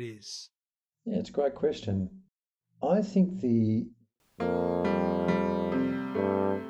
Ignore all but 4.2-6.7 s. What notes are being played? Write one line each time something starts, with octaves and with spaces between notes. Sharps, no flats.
F2 A#3
G3
G3
C3
G2 A3